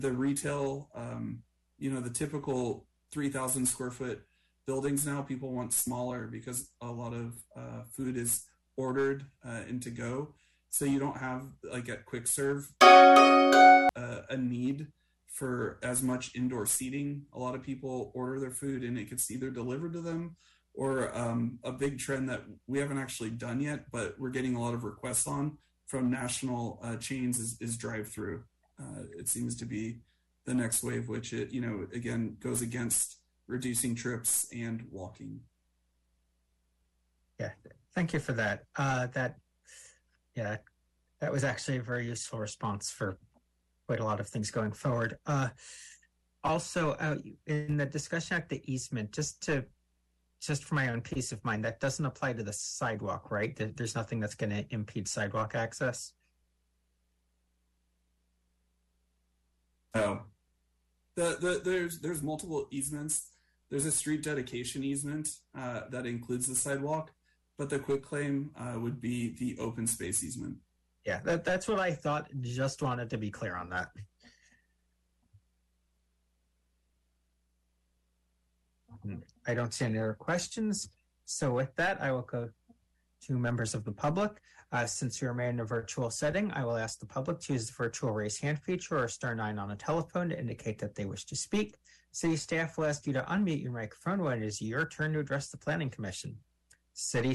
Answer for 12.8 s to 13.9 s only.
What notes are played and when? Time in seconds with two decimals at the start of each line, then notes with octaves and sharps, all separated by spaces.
12.81 C#4 F#4 D#5
13.16 D#5
13.53 F#5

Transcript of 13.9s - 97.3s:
uh, a need for as much indoor seating. A lot of people order their food and it gets either delivered to them or um, a big trend that we haven't actually done yet, but we're getting a lot of requests on from national uh, chains is, is drive through. Uh, it seems to be the next wave, which it, you know, again, goes against reducing trips and walking. Yeah, thank you for that. Uh, that, yeah, that was actually a very useful response for quite a lot of things going forward. Uh, also, uh, in the discussion at the easement, just to just for my own peace of mind, that doesn't apply to the sidewalk, right? There's nothing that's going to impede sidewalk access. Oh, the, the there's there's multiple easements. There's a street dedication easement uh, that includes the sidewalk, but the quit claim uh, would be the open space easement. Yeah, that, that's what I thought. Just wanted to be clear on that. I don't see any other questions. So with that, I will go to members of the public. Uh, since we remain in a virtual setting, I will ask the public to use the virtual raise hand feature or star nine on a telephone to indicate that they wish to speak. City staff will ask you to unmute your microphone when it is your turn to address the Planning Commission. City